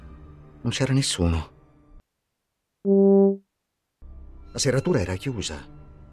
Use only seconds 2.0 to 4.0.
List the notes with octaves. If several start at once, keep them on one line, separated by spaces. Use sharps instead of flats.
G3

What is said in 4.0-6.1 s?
La serratura era chiusa.